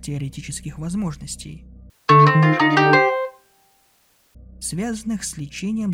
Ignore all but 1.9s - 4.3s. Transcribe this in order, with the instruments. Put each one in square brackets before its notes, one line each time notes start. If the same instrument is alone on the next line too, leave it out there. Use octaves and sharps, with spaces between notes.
[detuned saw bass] D3 [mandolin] A3
[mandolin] C4
[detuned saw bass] D#3
[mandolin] F4
[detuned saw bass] D3 [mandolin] D#4
[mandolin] G4
C5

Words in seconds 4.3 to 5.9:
связанных с лечением